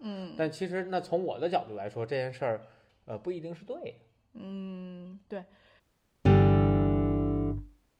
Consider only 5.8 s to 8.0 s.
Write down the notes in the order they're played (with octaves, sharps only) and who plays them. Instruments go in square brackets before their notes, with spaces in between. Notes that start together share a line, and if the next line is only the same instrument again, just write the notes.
[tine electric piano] G1 [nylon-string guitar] D3 E3 G3